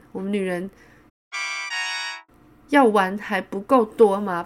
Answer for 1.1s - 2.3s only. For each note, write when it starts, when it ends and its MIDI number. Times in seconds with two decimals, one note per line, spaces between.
1.32 1.65 64
1.32 1.65 67
1.32 1.65 77
1.32 1.65 83
1.32 1.65 85
1.32 1.65 86
1.70 2.17 64
1.70 2.17 66
1.70 2.17 78
1.70 2.17 80
1.70 2.17 82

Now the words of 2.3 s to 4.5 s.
要玩还不够多吗？